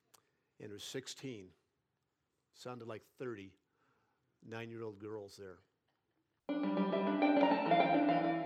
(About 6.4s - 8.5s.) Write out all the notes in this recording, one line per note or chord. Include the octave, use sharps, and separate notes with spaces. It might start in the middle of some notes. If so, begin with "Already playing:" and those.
D4
G3
G3
G3 E5
D4
D4 G5
D4
A#5
A3 A5
E3
F5
E3 G5
D4
E3 F5
E3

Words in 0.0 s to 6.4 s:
And there's 16, sounded like 30 nine year old girls there.